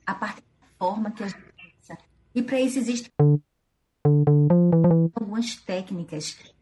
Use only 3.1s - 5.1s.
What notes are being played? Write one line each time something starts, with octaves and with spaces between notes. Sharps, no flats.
D3
D3
D3
F3
E3
F3
E3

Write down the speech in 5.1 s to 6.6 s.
algumas técnicas.